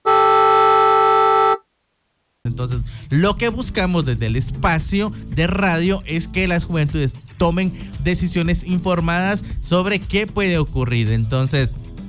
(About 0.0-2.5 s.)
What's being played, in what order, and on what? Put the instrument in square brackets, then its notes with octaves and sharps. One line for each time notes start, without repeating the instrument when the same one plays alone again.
[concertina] G4 A4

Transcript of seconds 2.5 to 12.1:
Entonces, lo que buscamos desde el espacio de radio es que las juventudes tomen decisiones informadas sobre qué puede ocurrir. Entonces,